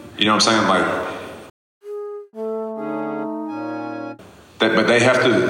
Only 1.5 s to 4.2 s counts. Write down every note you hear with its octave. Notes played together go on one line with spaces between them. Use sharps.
G#4
A3 A4
D3 C#4 D#4 G#4
A#2 C#4 G#5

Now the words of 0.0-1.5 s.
You know what I'm saying? Like